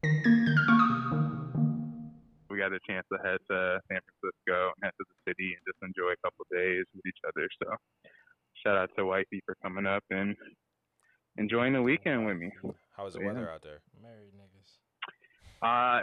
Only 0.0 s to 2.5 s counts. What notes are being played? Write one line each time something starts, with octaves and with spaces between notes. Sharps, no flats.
D#3 A#6
A#3 G#6
D#3 G6
F6
A#3 C#6
D#6
C3
D#3 A#3
C3
D#3 A#3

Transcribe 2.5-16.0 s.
we got a chance to head to San Francisco and head to the city and just enjoy a couple of days with each other. So shout out to Wifey for coming up and enjoying the weekend with me. How was the Yeah. weather out there? Married niggas. Uh,